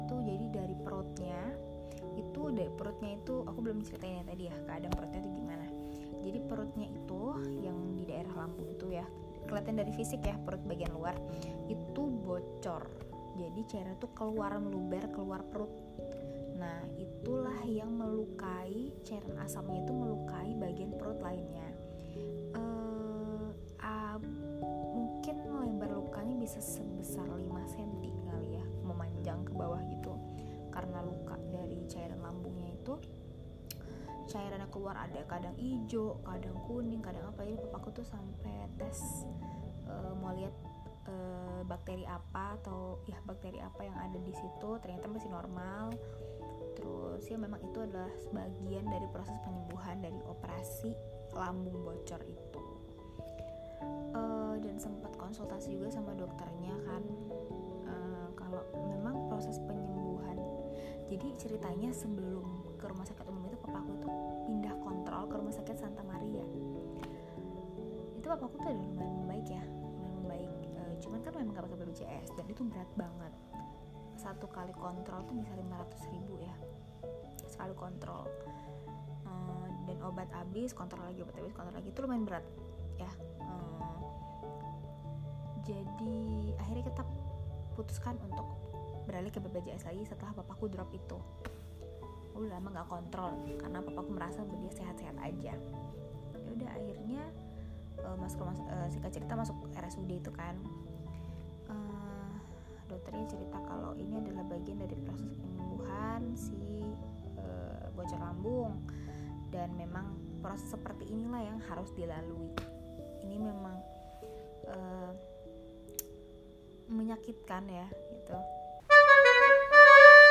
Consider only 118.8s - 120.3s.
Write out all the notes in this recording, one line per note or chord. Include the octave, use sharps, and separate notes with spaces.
D5
C#5
B4
C#5
D5
C#5
D5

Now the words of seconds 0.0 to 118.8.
itu jadi dari perutnya itu dari perutnya itu aku belum ceritain ya tadi ya keadaan perutnya itu gimana. Jadi perutnya itu yang di daerah lambung itu ya kelihatan dari fisik ya perut bagian luar itu bocor. Jadi cairan itu keluar meluber keluar perut nah itulah yang melukai cairan asamnya itu melukai bagian perut lainnya. Uh, uh, mungkin lebar lukanya bisa sebesar 5 cm memanjang ke bawah gitu. Karena luka dari cairan lambungnya itu cairannya keluar ada kadang hijau kadang kuning kadang apa. Jadi papaku tuh sampai tes uh, mau lihat uh, bakteri apa atau ya bakteri apa yang ada di situ ternyata masih normal terus ya memang itu adalah sebagian dari proses penyembuhan dari operasi lambung bocor itu. Uh, dan sempat konsultasi juga sama dokternya kan. Kalau memang proses penyembuhan jadi ceritanya sebelum ke rumah sakit umum itu papaku tuh pindah kontrol ke rumah sakit Santa Maria. Itu papaku tuh udah lumayan membaik ya lumayan membaik e, cuman kan memang gak pakai BPJS dan itu berat banget satu kali kontrol tuh bisa 500 ribu ya. Sekali kontrol. E, dan obat habis kontrol lagi obat habis kontrol lagi itu lumayan berat ya. E, jadi akhirnya kita putuskan untuk beralih ke BPJS lagi setelah papaku drop itu. Udah lama nggak kontrol karena papaku merasa dia sehat-sehat aja. Ya udah akhirnya uh, masuk uh, singkat cerita masuk RSUD itu kan. uh, dokternya cerita kalau ini adalah bagian dari proses penyembuhan si uh, bocor lambung. Dan memang proses seperti inilah yang harus dilalui. Ini memang uh, menyakitkan ya gitu.